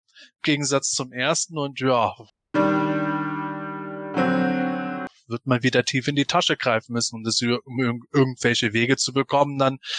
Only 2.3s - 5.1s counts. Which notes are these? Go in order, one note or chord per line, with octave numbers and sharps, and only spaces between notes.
D#3 G3 D4
D3 F#3 C4 F#4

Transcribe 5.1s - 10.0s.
wird man wieder tief in die Tasche greifen müssen, um das um irgendwelche Wege zu bekommen, dann